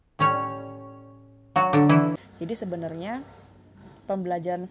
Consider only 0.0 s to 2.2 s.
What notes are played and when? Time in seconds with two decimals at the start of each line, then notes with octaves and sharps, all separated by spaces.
0.19 A2 G3 C#4 C#5
1.56 F#3 F#4
1.73 D3 D4
1.89 E3 E4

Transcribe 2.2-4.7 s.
Jadi sebenarnya pembelajaran